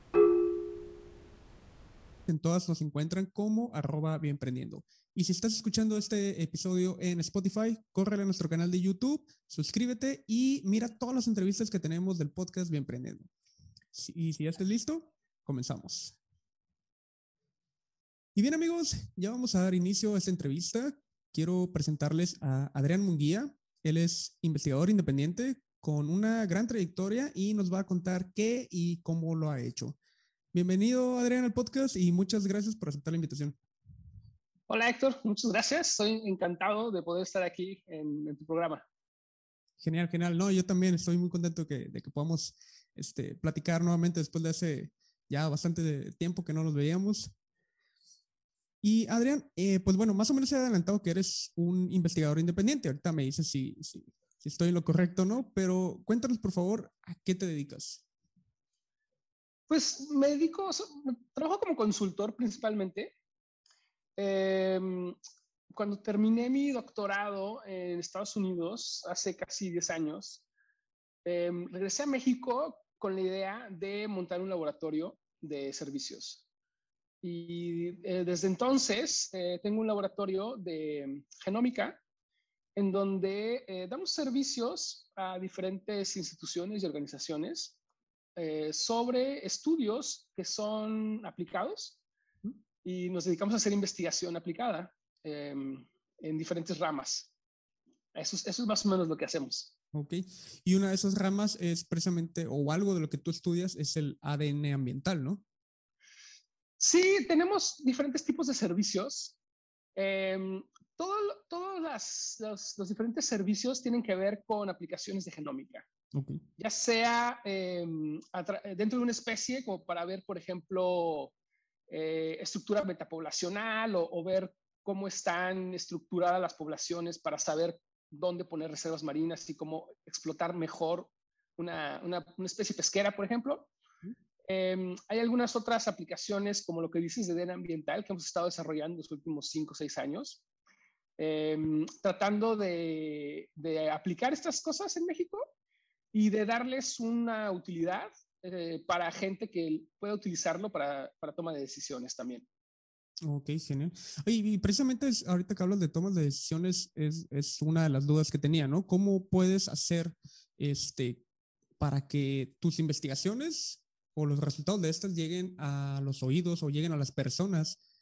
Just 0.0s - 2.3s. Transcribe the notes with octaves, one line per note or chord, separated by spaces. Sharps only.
F4 G#4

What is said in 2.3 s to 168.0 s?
En todas nos encuentran como arroba bienprendiendo. Y si estás escuchando este episodio en Spotify, córrele a nuestro canal de YouTube, suscríbete y mira todas las entrevistas que tenemos del podcast Bienprendiendo. Y si ya estás listo, comenzamos. Y bien amigos, ya vamos a dar inicio a esta entrevista. Quiero presentarles a Adrián Munguía. Él es investigador independiente con una gran trayectoria y nos va a contar qué y cómo lo ha hecho. Bienvenido, Adrián, al podcast y muchas gracias por aceptar la invitación. Hola, Héctor, muchas gracias. Soy encantado de poder estar aquí en, tu programa. Genial, genial. No, yo también estoy muy contento que, de que podamos este, platicar nuevamente después de hace ya bastante tiempo que no nos veíamos. Y Adrián, eh, pues bueno, más o menos he adelantado que eres un investigador independiente. Ahorita me dices si, si, si estoy en lo correcto o no, pero cuéntanos por favor a qué te dedicas. Pues me dedico, trabajo como consultor principalmente. Em, cuando terminé mi doctorado en Estados Unidos hace casi 10 años, em, regresé a México con la idea de montar un laboratorio de servicios. Y eh, desde entonces eh, tengo un laboratorio de genómica en donde eh, damos servicios a diferentes instituciones y organizaciones eh, sobre estudios que son aplicados y nos dedicamos a hacer investigación aplicada em, en diferentes ramas. Eso, eso es más o menos lo que hacemos. Ok. Y una de esas ramas es precisamente, o algo de lo que tú estudias, es el ADN ambiental, ¿no? Sí, tenemos diferentes tipos de servicios. Eh, todos los, los, diferentes servicios tienen que ver con aplicaciones de genómica. Ya sea em, dentro de una especie, como para ver, por ejemplo, eh, estructura metapoblacional o, o, ver cómo están estructuradas las poblaciones para saber dónde poner reservas marinas y cómo explotar mejor una, una, una especie pesquera, por ejemplo. Eh, hay algunas otras aplicaciones, como lo que dices de DEN ambiental, que hemos estado desarrollando los últimos 5 o 6 años, Em, tratando de, aplicar estas cosas en México y de darles una utilidad eh, para gente que pueda utilizarlo para, para toma de decisiones también. Ok, genial. y precisamente ahorita que hablas de tomas de decisiones, es, es, una de las dudas que tenía, ¿no? ¿Cómo puedes hacer este, para que tus investigaciones o los resultados de estas lleguen a los oídos o lleguen a las personas